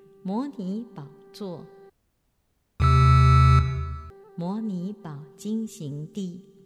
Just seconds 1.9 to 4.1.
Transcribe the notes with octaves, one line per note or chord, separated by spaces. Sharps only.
D#2 C3 E6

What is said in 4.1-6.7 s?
摩尼宝经行地，